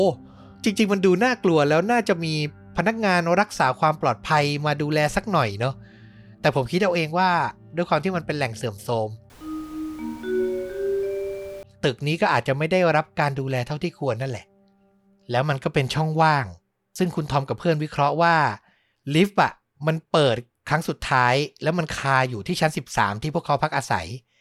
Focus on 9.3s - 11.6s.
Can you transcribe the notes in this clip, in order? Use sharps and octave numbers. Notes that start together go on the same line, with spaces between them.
D#4
A#3
F#4
C#5
G4
D5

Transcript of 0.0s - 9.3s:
จริง ๆ มันดูน่ากลัวแล้วน่าจะมีพนักงานรักษาความปลอดภัยมาดูแลสักหน่อยเนาะแต่ผมคิดเอาเองว่าด้วยความที่มันเป็นแหล่งเสื่อมโทรม